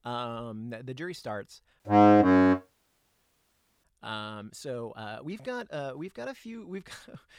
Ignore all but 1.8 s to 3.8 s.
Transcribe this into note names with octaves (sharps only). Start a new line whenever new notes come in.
G#2
F#2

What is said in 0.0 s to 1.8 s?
Um, the, the jury starts.